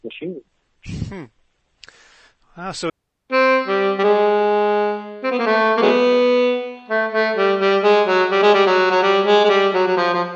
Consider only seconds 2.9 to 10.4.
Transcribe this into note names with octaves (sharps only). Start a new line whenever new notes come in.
C4
G3
G3
G#3
C4
B3
A#3
A3
A#3
F#3 G#3 B3
A3
A3
G3
G3
G#3
F#3
G3
G#3
G3
F#3
F#3
G3
G#3
G#3
G3
F#3
F#3
F3
F3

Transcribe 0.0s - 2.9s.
machines. Hmm. So